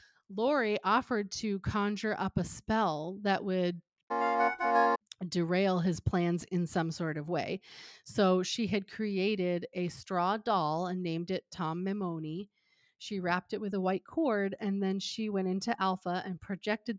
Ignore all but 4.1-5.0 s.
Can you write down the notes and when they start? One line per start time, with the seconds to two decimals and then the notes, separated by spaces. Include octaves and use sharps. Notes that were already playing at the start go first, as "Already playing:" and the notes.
Already playing: A#3 C#4 F4
4.20 F5
4.39 F#5
4.60 A#3 C#4 F4 F#5
4.74 G#5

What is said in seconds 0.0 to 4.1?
Laurie offered to conjure up a spell that would